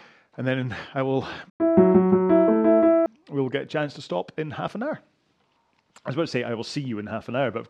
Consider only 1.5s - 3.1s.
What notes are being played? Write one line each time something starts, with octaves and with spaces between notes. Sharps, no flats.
E4
F#3
F#3
F#3
E4
A3
E4
E4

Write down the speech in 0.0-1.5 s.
And then I will,